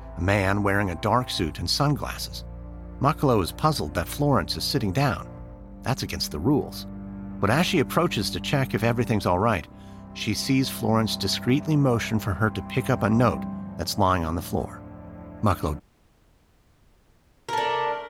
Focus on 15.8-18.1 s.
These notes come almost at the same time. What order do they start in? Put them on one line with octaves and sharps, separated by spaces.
A#4 A3 D4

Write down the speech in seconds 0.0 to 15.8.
a man wearing a dark suit and sunglasses. Mucklow is puzzled that Florence is sitting down. That's against the rules. But as she approaches to check if everything's all right, she sees Florence discreetly motion for her to pick up a note that's lying on the floor. Mucklow